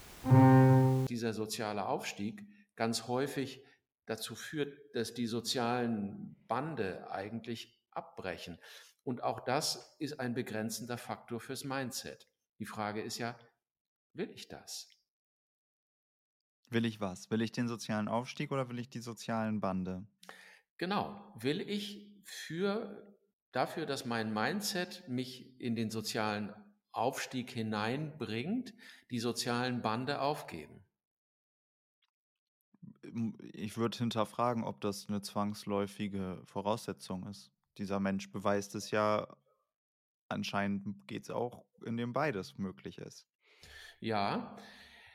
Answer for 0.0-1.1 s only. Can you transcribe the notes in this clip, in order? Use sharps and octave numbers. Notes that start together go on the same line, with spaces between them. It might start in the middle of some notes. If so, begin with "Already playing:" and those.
C3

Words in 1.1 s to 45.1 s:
dieser soziale Aufstieg ganz häufig dazu führt, dass die sozialen Bande eigentlich abbrechen. Und auch das ist ein begrenzender Faktor fürs Mindset. Die Frage ist ja, will ich das? Will ich was? Will ich den sozialen Aufstieg oder will ich die sozialen Bande? Genau. Will ich für, dafür, dass mein Mindset mich in den sozialen Aufstieg hineinbringt, die sozialen Bande aufgeben? Ich würde hinterfragen, ob das eine zwangsläufige Voraussetzung ist. Dieser Mensch beweist es ja, anscheinend geht es auch, in dem beides möglich ist. Ja,